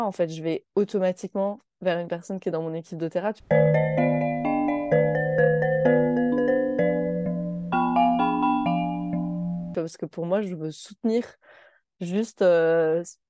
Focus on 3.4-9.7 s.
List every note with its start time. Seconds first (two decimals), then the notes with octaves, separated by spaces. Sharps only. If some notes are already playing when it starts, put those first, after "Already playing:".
3.51 D#3 B4 D5
3.74 C5 D#5
3.97 B3 D5 F5
4.21 D5 F5
4.45 D4 D#5 G5
4.68 D5 F5
4.91 D#3 B4 D5
5.15 C5
5.38 D#3 B4
5.62 C5
5.85 B3 B4 D5
6.17 B4
6.32 D4
6.38 B4
6.48 C5
6.79 F3 B4 D5
7.26 F3
7.72 B3 G5 B5
7.96 F5 G#5
8.19 D4 G5 B5
8.42 G5 B5
8.66 F3 F5 G#5
9.13 F3